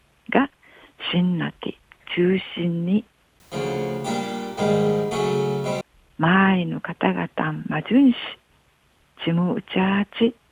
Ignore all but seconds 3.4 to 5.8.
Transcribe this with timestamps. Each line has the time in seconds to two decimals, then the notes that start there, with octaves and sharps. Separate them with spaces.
3.52 D2 C#3 F3
4.04 A#2 G3 A#3 D4 G4
4.57 A#1 G#2 D#3 G3 A#3
5.11 C#3 F#3 A3 C#4
5.64 B2 G3 C4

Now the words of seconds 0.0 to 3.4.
が新なき中心に